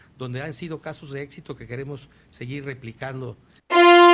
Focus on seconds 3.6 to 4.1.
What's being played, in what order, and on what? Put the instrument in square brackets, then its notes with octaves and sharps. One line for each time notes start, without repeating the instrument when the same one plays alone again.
[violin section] F4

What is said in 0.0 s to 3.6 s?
donde han sido casos de éxito que queremos seguir replicando